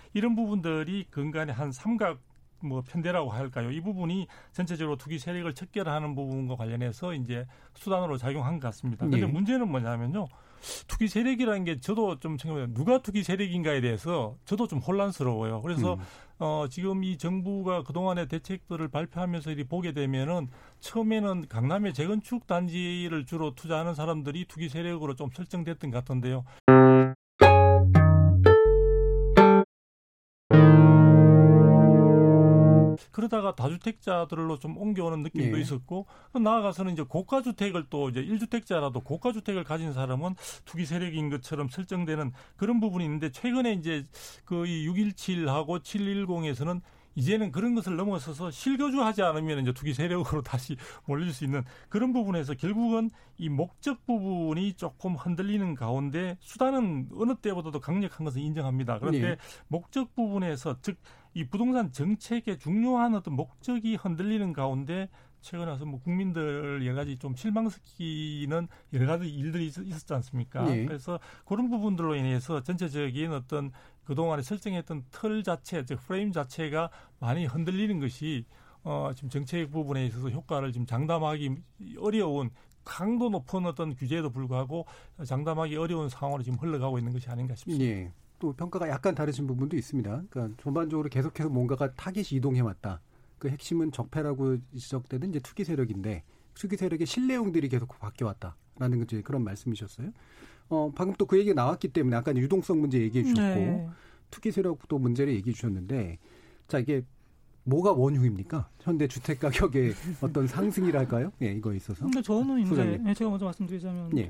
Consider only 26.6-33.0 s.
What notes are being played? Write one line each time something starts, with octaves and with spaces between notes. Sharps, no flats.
C3
F#2 G#4 C#5 G#5
D#3
A4
F#1
G3 A4
A2 D#3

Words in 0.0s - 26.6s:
이런 부분들이 근간에 한 삼각 뭐 편대라고 할까요? 이 부분이 전체적으로 투기 세력을 척결하는 부분과 관련해서 이제 수단으로 작용한 것 같습니다. 그런데 네. 문제는 뭐냐면요. 투기 세력이라는 게 저도 좀 생각해요. 누가 투기 세력인가에 대해서 저도 좀 혼란스러워요. 그래서 음. 어, 지금 이 정부가 그동안의 대책들을 발표하면서 이리 보게 되면은 처음에는 강남의 재건축 단지를 주로 투자하는 사람들이 투기 세력으로 좀 설정됐던 것 같은데요.